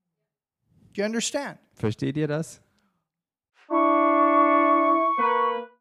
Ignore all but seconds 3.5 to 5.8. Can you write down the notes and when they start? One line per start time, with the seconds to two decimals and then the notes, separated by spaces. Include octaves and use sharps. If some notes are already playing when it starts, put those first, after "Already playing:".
3.71 D4 E4 C#6
5.18 A#3 B4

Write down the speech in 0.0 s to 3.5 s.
Do you understand? Versteht ihr das?